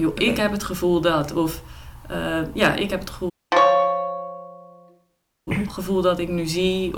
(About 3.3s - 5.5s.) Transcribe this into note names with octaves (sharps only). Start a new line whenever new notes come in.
F3 C#5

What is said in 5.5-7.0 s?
gevoel, dat ik nu zie...